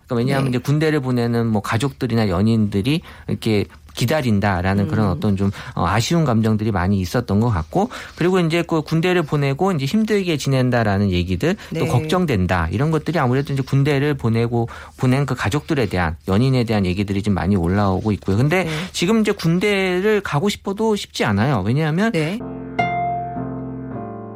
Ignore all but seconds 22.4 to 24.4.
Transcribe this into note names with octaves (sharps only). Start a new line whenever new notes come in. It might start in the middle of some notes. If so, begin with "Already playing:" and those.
Already playing: C2 C3 F3 A3
C2 C3 F3 A3 F5
C2 C3 F3 A3
A2 G3 D4 F4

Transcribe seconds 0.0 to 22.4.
그러니까 왜냐하면 네. 이제 군대를 보내는 뭐 가족들이나 연인들이 이렇게 기다린다라는 그런 음. 어떤 좀 어, 아쉬운 감정들이 많이 있었던 것 같고 그리고 이제 그 군대를 보내고 이제 힘들게 지낸다라는 얘기들 네. 또 걱정된다 이런 것들이 아무래도 이제 군대를 보내고 보낸 그 가족들에 대한 연인에 대한 얘기들이 좀 많이 올라오고 있고요. 근데 네. 지금 이제 군대를 가고 싶어도 쉽지 않아요. 왜냐하면 네.